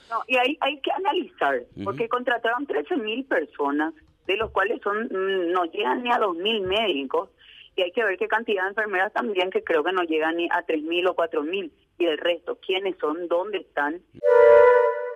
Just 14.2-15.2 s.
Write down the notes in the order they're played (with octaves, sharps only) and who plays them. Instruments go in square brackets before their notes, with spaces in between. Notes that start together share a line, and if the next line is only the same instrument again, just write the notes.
[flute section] A#4 B4 D5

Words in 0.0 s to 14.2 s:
No, y hay, hay que analizar, porque contrataron 13 mil personas, de los cuales son mm, no llegan ni a 2 mil médicos, y hay que ver qué cantidad de enfermeras también, que creo que no llegan ni a 3 mil o 4 mil, y el resto, quiénes son, dónde están,